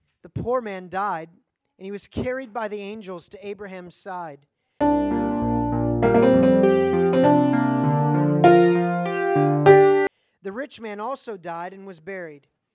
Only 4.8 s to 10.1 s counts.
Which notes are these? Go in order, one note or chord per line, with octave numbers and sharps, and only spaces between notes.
C2 D4
A#2
A#1
A#2
G3 A#3
A#3
C4
F2
C4
G4
F3
C4
C3 D4
A#3
D3
F3
F4 A#4
F3
G4
D3
D4 G4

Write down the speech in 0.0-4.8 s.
The poor man died, and he was carried by the angels to Abraham's side.